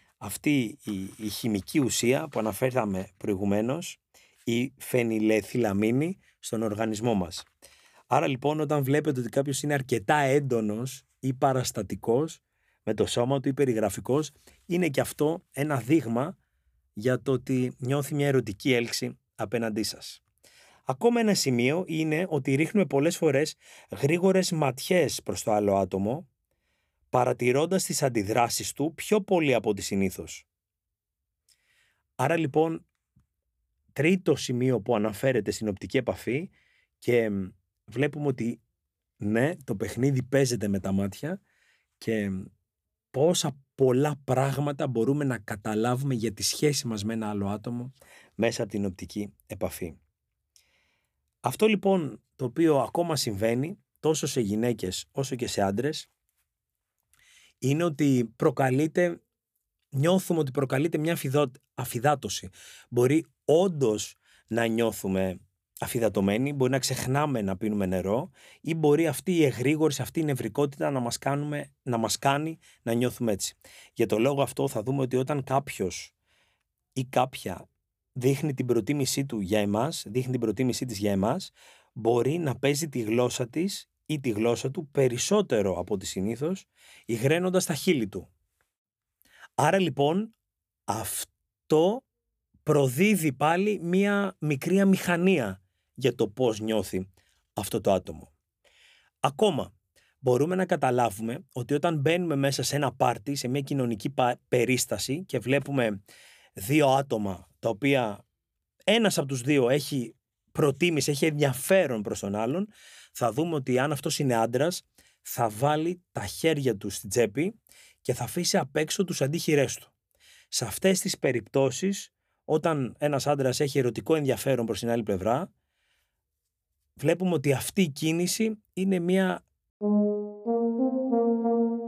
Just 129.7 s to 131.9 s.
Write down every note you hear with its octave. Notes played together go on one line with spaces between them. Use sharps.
G#3
A#3
C4
A#3
A#3